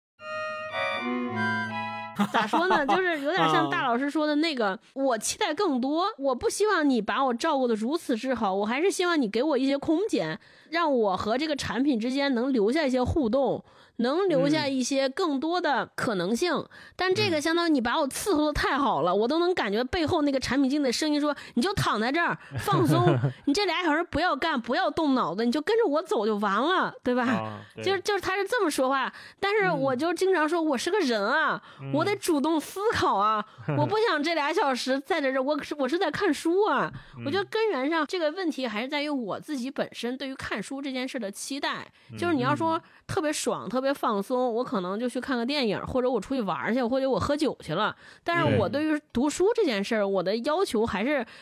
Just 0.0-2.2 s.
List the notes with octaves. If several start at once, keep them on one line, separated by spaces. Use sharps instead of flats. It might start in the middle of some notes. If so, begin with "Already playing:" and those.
D#5 F6
C#5 D#5 E5 F#5 A#5 D6
B3 F4 F#4
A2 F5 B5 G6
E5 G#5 B5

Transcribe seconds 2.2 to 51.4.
咋说呢？就是有点像大老师说的那个，我期待更多。我不希望你把我照顾的如此之好，我还是希望你给我一些空间，让我和这个产品之间能留下一些互动。能留下一些更多的可能性，但这个相当于你把我伺候的太好了，我都能感觉背后那个产品经理的声音说：“你就躺在这儿 放松，你这俩小时不要干，不要动脑子，你就跟着我走就完了，对吧？”就是就是他是这么说话，但是我就经常说，我是个人啊，我得主动思考啊，我不想这俩小时在这这，我是我是在看书啊。我觉得根源上这个问题还是在于我自己本身对于看书这件事的期待，就是你要说特别爽，特别。放松，我可能就去看个电影，或者我出去玩去，或者我喝酒去了。但是我对于读书这件事儿，我的要求还是，